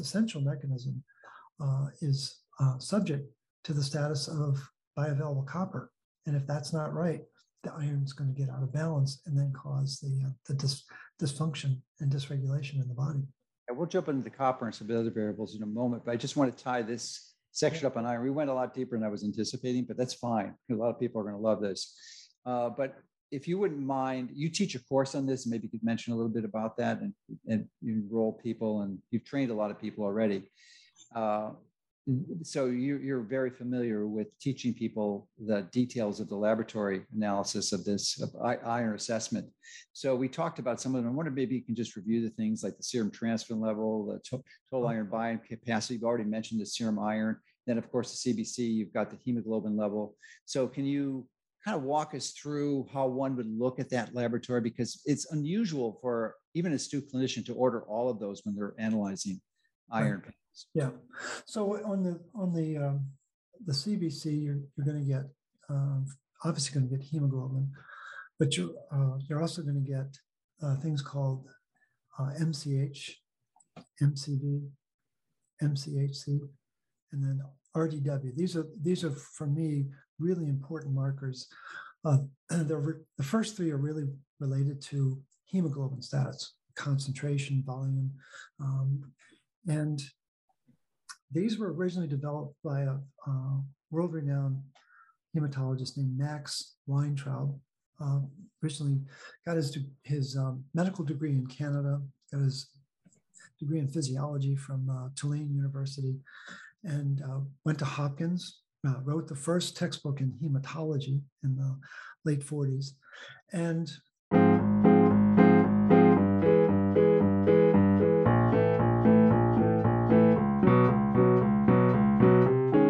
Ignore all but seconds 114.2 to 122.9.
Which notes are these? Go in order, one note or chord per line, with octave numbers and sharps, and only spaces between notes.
G#2 F3 G#3 C4
G#1
G#2 F3 G#3 C4
G#1
G#2 F3 G#3 C4
G#1
G#2 F3 G#3 C4
G2
E3 G#3
G2
E3 G#3
G2
E3 G#3
G2
E3 G#3
A#1
A2 E3 A3
A#1
A2 E3 A3
A#1
A2 E3 A3
A#1
A2 E3 A3
C#2
B2 F#3
C#2
B2 F#3
C#2
B2 F#3
C#2
B2 F#3
C3
D#3 G#3 C#4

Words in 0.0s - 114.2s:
essential mechanism, uh, is uh, subject to the status of bioavailable copper. And if that's not right, the iron's going to get out of balance and then cause the, uh, the dis- dysfunction and dysregulation in the body. And we'll jump into the copper and some other variables in a moment, but I just want to tie this section up on iron. We went a lot deeper than I was anticipating, but that's fine. A lot of people are going to love this. Uh, but if you wouldn't mind, you teach a course on this. Maybe you could mention a little bit about that, and and you enroll people, and you've trained a lot of people already. Uh, so you, you're very familiar with teaching people the details of the laboratory analysis of this of iron assessment. So we talked about some of them. I wonder maybe you can just review the things like the serum transferrin level, the total iron binding capacity. You've already mentioned the serum iron. Then, of course, the CBC. You've got the hemoglobin level. So can you kind of walk us through how one would look at that laboratory because it's unusual for even a astute clinician to order all of those when they're analyzing iron. Right. Yeah. So on the on the um, the CBC, you're you're going to get um, obviously going to get hemoglobin, but you're uh, you're also going to get uh, things called uh, MCH, MCV, MCHC, and then RDW. These are these are for me really important markers. Uh, the first three are really related to hemoglobin status, concentration, volume, um, and these were originally developed by a uh, world renowned hematologist named Max Wintrobe. Uh, originally got his, his um, medical degree in Canada, got his degree in physiology from uh, Tulane University, and uh, went to Hopkins, uh, wrote the first textbook in hematology in the late 40s, and